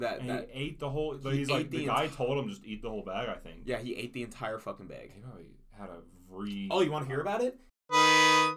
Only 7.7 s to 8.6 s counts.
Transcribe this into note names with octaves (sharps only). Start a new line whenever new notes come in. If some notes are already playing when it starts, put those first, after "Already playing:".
D#3 B4 D#6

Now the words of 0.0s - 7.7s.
That- and that- he ate the whole. He he's like the, the guy told him just eat the whole bag. I think. Yeah, he ate the entire fucking bag. He probably had a re. Oh, you want to hear about it?